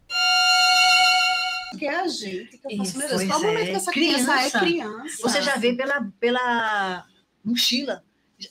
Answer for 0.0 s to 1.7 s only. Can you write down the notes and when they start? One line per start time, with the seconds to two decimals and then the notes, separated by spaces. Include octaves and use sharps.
0.12 F#5 F6